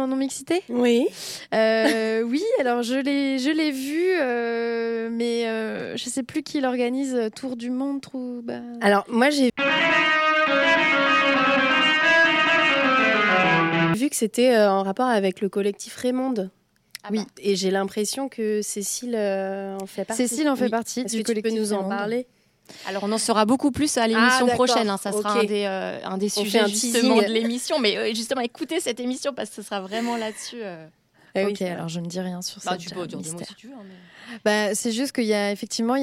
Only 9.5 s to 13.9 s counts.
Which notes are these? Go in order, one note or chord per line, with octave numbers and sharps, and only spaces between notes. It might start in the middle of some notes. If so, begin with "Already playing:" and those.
C#4
D#4
E4
D#4
C#4
E4
D#4
C#4
D#4
C#4
C4
C#4
C4
D#4
D#4
E4
D#4
D#4
E4
D#4
C#4
C4
A3
G#3
F#3
E3
E3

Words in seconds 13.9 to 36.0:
vu que c'était euh, en rapport avec le collectif Raymonde. oui. Et j'ai l'impression que Cécile euh, en fait partie. Cécile en fait Oui. partie Est-ce que tu peux nous en parler? Alors, on en saura beaucoup plus à l'émission Ah, prochaine. hein. Ça sera un, des, euh, un des sujets un justement teasing. de l'émission. Mais euh, justement, écoutez cette émission parce que ce sera vraiment là-dessus. euh. Ok, alors je ne dis rien sur Bah, ça. tu peux dire si tu veux. hein, mais- Bah, c'est juste qu'il y a effectivement il